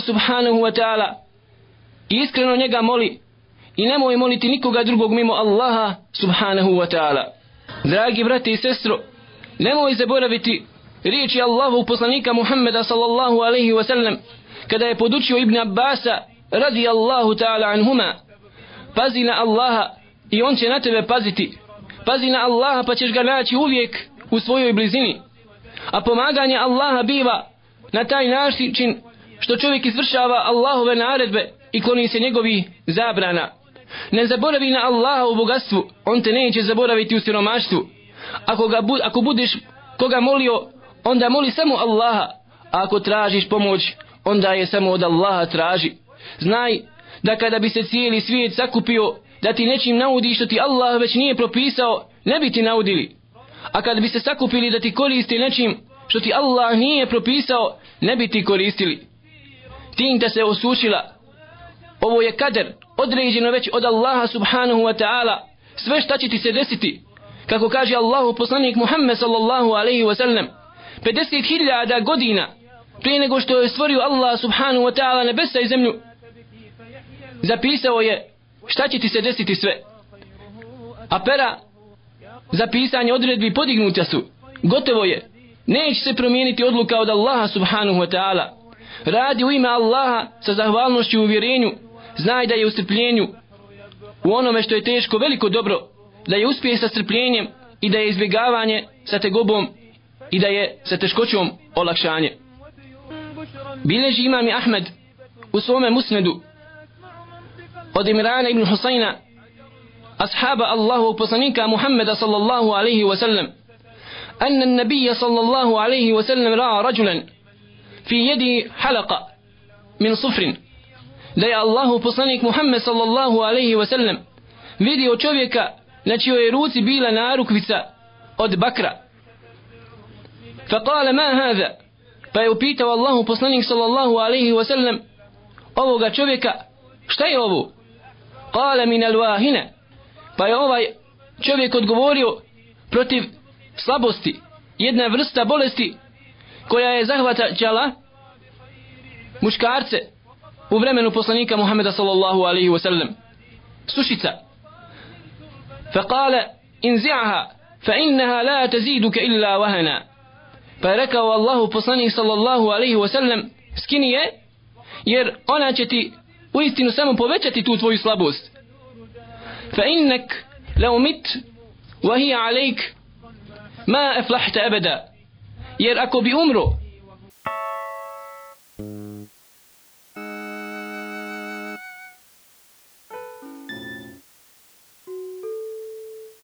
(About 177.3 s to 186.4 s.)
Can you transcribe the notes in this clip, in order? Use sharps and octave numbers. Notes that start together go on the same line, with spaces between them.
C#5 E5 A5
G#2
G#3 D#4 F#5 E6
A4 B4
C#4 E4
B1 F2 A2 A6
F#4
A4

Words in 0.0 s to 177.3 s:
subhanahu wa ta'ala i iskreno njega moli i nemoj moliti nikoga drugog mimo Allaha subhanahu wa ta'ala. Dragi brate i sestro nemoj zaboraviti riječi Allahu poslanika Muhammeda sallallahu alaihi wa sallam kada je podučio Ibn Abbasa radi Allahu ta'ala anhuma pazi na Allaha i on će na tebe paziti. Pazi na Allaha pa ćeš ga naći uvijek u svojoj blizini. A pomaganje Allaha biva na taj način što čovjek izvršava Allahove naredbe i kloni se njegovi zabrana ne zaboravi na Allaha u bogatstvu on te neće zaboraviti u siromaštvu. Ako, ga, ako budeš koga molio onda moli samo Allaha a ako tražiš pomoć onda je samo od Allaha traži. Znaj da kada bi se cijeli svijet sakupio da ti nečim naudi što ti Allah već nije propisao ne bi ti naudili. A kad bi se sakupili da ti koristi nečim što ti Allah nije propisao ne bi ti koristili. Tinta se osušila. Ovo je kader određeno već od Allaha subhanahu wa ta'ala. Sve šta će ti se desiti kako kaže Allahu poslanik Muhammed sallallahu alaihi wa sallam 50.000 godina prije nego što je stvorio Allah subhanahu wa ta'ala nebesa i zemlju zapisao je šta će ti se desiti sve. A pera za pisanje odredbi podignuta su. Gotovo je. Neće se promijeniti odluka od Allaha subhanahu wa ta'ala. Radi u ime Allaha sa zahvalnošću u uvjerenju znaj da je u strpljenju u onome što je teško veliko dobro da je uspjeh sa strpljenjem i da je izbjegavanje sa tegobom i da je sa teškoćom olakšanje bileži imam Ahmed u svome musnedu od Imrana ibn Husayna ashaba Allahu poslanika Muhammeda sallallahu alaihi wa sallam أن النبي صلى الله عليه وسلم رأى رجلا في يده حلقة من صفر da je Allahu poslanik Muhammed sallallahu alaihi wa sallam vidio čovjeka na čijoj ruci bila narukvica od bakra فقال ما هذا pa je upitao Allahu poslanik sallallahu alaihi wa sallam ovoga čovjeka šta je ovo قال من الواهنة pa je ovaj čovjek odgovorio protiv slabosti jedna vrsta bolesti koja je zahvatala muškarce u vremenu poslanika Muhammeda sallallahu alaihi wa sallam sušica فقال انزعها فإنها لا تزيدك إلا وهنا pa je rekao Allahu poslanik sallallahu alaihi wa sallam skini je jer ona će ti u istinu samo povećati tu tvoju slabost fa innak lau mit wa hi alaik ma aflahta abada jer ako bi umro